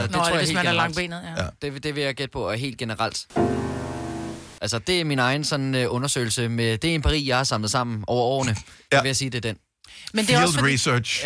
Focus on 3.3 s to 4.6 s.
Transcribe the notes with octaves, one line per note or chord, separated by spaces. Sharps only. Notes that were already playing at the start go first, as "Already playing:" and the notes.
A1 E2 C3 F4 A4 F5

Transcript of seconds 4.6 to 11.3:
Altså, det er min egen sådan, uh, undersøgelse med det empiri, jeg har samlet sammen over årene. Ja. vil jeg sige, det er den. Men det er også Field fordi, research.